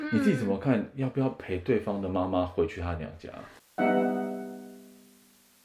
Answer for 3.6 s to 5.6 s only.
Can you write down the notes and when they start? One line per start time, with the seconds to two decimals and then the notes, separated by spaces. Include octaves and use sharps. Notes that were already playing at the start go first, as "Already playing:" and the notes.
3.78 G3 B3 D#4 E5 F#5